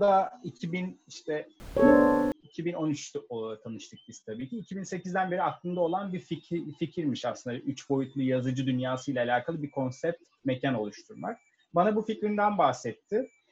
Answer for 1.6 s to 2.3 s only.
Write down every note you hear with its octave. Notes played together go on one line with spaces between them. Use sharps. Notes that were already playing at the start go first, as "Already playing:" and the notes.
B3 D4 A4 C5 C#5